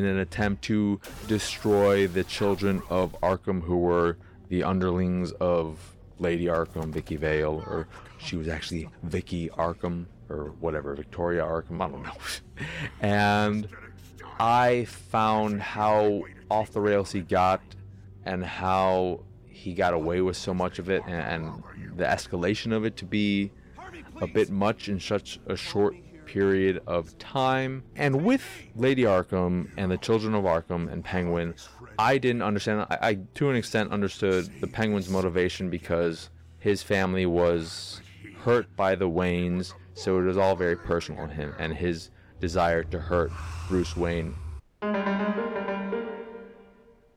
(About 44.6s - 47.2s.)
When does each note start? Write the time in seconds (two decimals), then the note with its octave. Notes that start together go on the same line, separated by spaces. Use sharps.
44.82 G#3
44.94 G3
45.06 G3
45.19 G#3
45.38 A#3
45.56 G3
45.68 G3
45.92 A#3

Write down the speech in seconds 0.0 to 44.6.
an attempt to destroy the children of Arkham who were the underlings of Lady Arkham, Vicky Vale, or she was actually Vicky Arkham or whatever, Victoria Arkham, I don't know. and I found how off the rails he got and how he got away with so much of it and, and the escalation of it to be a bit much in such a short period of time. And with Lady Arkham and the Children of Arkham and Penguin, I didn't understand. I, I, to an extent, understood the Penguin's motivation because his family was hurt by the Waynes, so it was all very personal to him and his desire to hurt Bruce Wayne